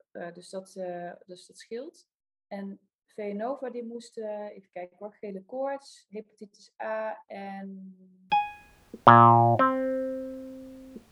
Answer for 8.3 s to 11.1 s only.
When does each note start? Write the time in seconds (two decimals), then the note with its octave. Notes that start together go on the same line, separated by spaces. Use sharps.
8.32 G#5
9.07 A#2
9.59 C4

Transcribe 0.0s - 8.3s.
dus, dat, dus dat scheelt. En VNOVA die moest, uh, even kijken hoor, gele koorts, hepatitis A en